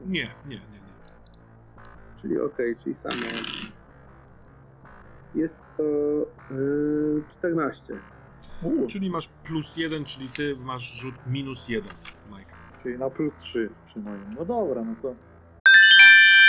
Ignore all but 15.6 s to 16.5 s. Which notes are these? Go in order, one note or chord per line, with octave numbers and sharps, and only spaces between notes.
G6
A6
F#7
G7
D7